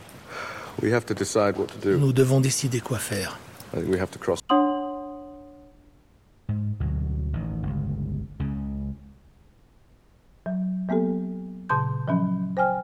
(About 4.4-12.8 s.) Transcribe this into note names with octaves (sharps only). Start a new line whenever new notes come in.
D4 C#5 F#5 C6 D#6 F#7
G#2
D2 B2 F#3
A1 D#3
G1 C#2
C#2 C#3
F#3
F#3 A#3 B3 G4 A4
A#2 C#3 A5 C6 G6
F3 F#3 C#4
C5 G5 G#5 F6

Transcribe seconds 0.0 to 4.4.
Nous devons décider quoi faire.